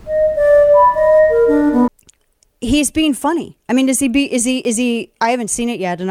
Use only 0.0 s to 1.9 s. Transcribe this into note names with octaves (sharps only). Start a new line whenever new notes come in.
D#5
D5
B5
D#5
A#4
D4
B3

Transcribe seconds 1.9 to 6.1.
he's being funny. I mean, is he be is he is he I haven't seen it yet and